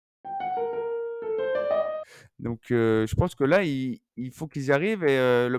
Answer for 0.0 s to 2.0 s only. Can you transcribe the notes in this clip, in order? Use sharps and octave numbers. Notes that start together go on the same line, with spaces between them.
G5
F#5
A#4
A#4
A4
C5
D5
D#5